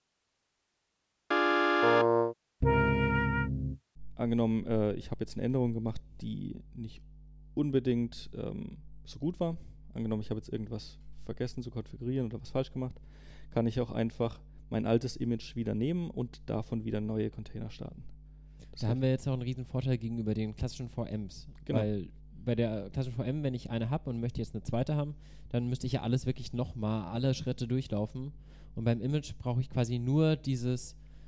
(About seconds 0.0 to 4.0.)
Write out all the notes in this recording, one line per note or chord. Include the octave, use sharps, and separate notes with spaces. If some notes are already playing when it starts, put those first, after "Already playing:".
D4 F4 G#4
A#2
C#2 G#2 C3 A#4